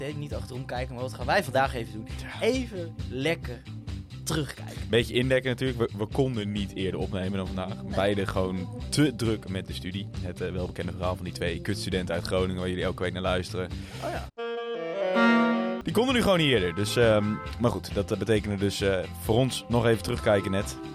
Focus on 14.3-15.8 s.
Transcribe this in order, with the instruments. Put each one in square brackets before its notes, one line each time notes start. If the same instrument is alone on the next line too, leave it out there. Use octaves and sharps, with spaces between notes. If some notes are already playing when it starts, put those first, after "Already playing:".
[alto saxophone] A#3
A#3
E3
G3
F#3
[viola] A#3
[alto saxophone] E3
F#3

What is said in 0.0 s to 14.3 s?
hè? niet achterom kijken. Maar wat gaan wij vandaag even doen? Even lekker terugkijken. Beetje indekken natuurlijk. We, we konden niet eerder opnemen dan vandaag. Beide gewoon te druk met de studie. Het eh, welbekende verhaal van die twee kutstudenten uit Groningen waar jullie elke week naar luisteren. Oh ja.